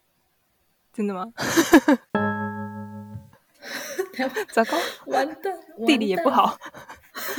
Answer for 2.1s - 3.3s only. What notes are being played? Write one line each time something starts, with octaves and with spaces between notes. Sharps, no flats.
G#2 G#3 C#5 A5 E6 G#6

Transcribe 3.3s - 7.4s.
台 湾糟糕，完蛋， 地理也不好。